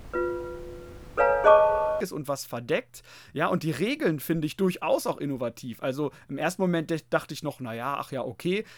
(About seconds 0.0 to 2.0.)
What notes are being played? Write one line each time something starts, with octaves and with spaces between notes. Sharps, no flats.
F4 B4
A4 B4 C#5 F5 G#5 A#5
G#4 C5 D#5 A5 C#6 D6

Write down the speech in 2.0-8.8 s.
ist und was verdeckt. Ja, und die Regeln finde ich durchaus auch innovativ. Also im ersten Moment dachte ich noch, naja, ach ja, okay.